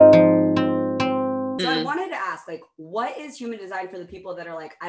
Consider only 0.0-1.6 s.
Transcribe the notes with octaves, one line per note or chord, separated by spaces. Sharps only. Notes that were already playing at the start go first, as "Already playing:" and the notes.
Already playing: G#2 C4 D#4 F4
F3
C4
C4